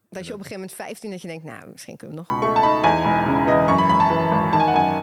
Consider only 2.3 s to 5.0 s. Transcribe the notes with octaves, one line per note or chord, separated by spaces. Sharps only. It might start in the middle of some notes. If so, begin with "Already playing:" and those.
Already playing: C#2 B2 B5 C#6
A3 C#6
A5
D#4 B5
E2 G#5
E1
C#3
E3 D#5
F#2 C#6
B5
G#1 B5
A5
E3
G#1
D#3 A5
G#5
F#5
F#2 G#5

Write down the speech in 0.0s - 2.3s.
Dat je op een gegeven moment 15 dat je denkt, nou, misschien kunnen we nog